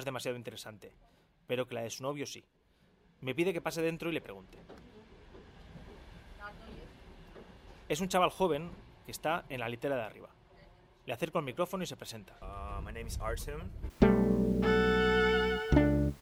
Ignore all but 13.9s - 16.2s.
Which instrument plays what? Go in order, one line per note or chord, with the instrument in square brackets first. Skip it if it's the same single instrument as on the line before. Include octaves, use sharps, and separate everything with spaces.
[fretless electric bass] B1 G3 A3
[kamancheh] A4 F#5
[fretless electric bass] C#2 D4